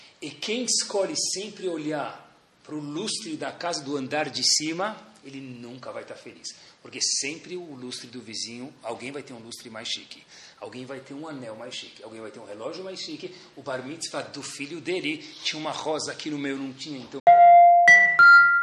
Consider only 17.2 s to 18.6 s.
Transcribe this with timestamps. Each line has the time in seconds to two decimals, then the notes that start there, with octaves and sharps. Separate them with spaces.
17.27 F5
17.88 B6
18.19 F6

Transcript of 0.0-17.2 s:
E quem escolhe sempre olhar para o lustre da casa do andar de cima, ele nunca vai estar feliz. Porque sempre o lustre do vizinho, alguém vai ter um lustre mais chique, alguém vai ter um anel mais chique, alguém vai ter um relógio mais chique. O bar mitzvah do filho dele tinha uma rosa aqui no meu, não tinha, então